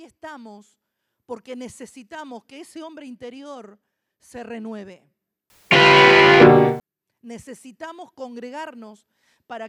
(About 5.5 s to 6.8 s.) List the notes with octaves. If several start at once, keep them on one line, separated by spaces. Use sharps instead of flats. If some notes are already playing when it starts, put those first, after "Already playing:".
F4 G4 B4
B2 D3 A#3